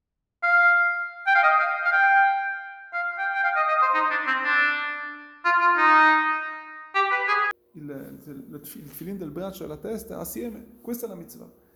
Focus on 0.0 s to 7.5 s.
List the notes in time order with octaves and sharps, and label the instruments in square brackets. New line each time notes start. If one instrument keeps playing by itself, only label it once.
[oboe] F5
G5
F5
D#5
F5
F5
G5
F5
G5
G5
F5
D#5
D#5
C5
D#4
D4
C4
D4
F4
F4
D#4
G4
B4
G#4